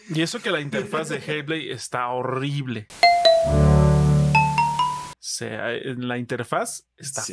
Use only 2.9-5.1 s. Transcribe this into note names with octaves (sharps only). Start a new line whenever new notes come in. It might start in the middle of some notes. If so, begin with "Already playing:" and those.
F5
E5
D2 D3 F#3
A5
A#5
B5